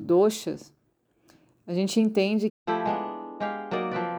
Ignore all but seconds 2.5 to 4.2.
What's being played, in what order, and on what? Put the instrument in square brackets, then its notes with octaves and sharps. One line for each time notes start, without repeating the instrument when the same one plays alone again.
[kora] F3 A3 E4 G4
G#3 B3 D4
G#3 G4 F5
F#3 A#3 D#4 D5
F3 C4 B4 D5